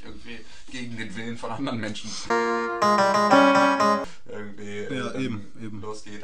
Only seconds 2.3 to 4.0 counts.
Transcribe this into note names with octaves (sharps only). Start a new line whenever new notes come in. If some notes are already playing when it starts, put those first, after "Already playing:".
Already playing: A#3 F4
G#3
G3
G#3
G3 C#4
G3
G#3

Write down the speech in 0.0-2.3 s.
irgendwie gegen den Willen von anderen Menschen